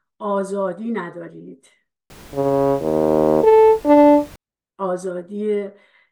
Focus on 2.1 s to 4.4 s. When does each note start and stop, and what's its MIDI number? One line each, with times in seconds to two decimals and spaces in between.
2.34 2.74 49
2.81 3.41 39
3.43 3.72 69
3.86 4.18 62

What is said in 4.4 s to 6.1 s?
آزادی